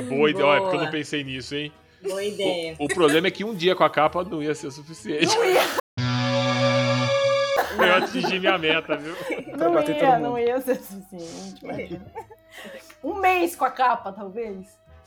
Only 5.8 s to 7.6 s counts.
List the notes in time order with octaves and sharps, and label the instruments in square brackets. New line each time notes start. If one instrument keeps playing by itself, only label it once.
[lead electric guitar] B2 [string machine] C#5 D6